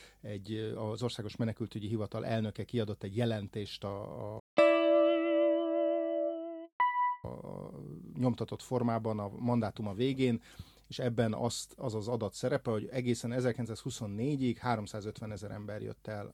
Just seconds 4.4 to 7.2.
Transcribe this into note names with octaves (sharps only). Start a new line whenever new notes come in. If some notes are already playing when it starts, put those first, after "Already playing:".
E4 D5
B5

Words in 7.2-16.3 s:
a nyomtatott formában a mandátuma végén, és ebben azt, az az adat szerepe, hogy egészen 1924-ig 350 ezer ember jött el